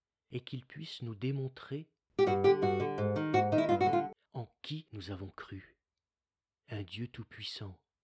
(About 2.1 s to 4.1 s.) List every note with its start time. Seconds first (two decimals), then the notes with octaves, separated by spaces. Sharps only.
2.19 G4
2.27 G2 F#4
2.44 D3 G4
2.62 G2 F#4
2.80 D3
2.98 G#2
3.16 D#3
3.34 G#2 F#4
3.52 D#3 D#4
3.58 E4
3.69 G2 F4
3.81 F#4
3.86 D3
3.93 F4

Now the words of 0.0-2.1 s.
et qu'il puisse nous démontrer